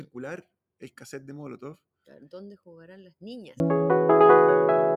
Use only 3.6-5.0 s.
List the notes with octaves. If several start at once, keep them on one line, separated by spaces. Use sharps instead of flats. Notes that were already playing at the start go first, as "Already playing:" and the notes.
Already playing: E3 C#4
G#4 C#5
F#4 B4
E4 G#4
G#4
F#4 B4
C#5 F#5
E5 G#5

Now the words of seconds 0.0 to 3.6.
circular el cassette de Molotov, Claro, ¿Dónde jugarán las niñas?